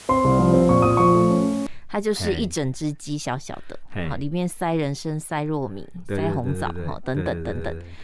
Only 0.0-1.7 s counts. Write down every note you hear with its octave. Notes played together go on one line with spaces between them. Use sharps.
C4 C6
C2
F3
C4
A#2 C#6
A#2 D#6
F3 C#6
A3
C#4